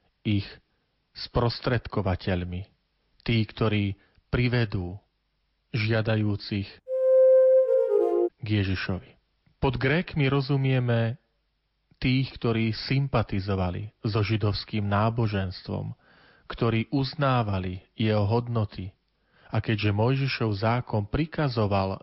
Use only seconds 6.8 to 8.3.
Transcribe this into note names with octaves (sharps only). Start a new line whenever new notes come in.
C5
A#4
A#4
G#4
F4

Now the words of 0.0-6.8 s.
ich sprostredkovateľmi, tí, ktorí privedú žiadajúcich